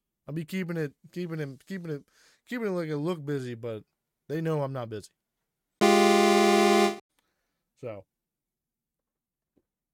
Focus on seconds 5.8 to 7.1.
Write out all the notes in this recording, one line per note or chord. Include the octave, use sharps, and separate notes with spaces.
G#3 F4 G4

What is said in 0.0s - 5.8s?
I'll be keeping it, keeping it, keeping it, keeping it like it look busy, but they know I'm not busy.